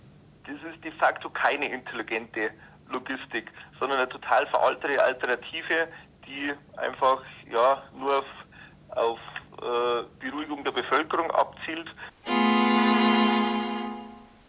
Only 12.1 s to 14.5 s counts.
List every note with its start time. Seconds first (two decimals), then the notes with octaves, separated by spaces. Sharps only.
12.25 A3 B3 F4 G#4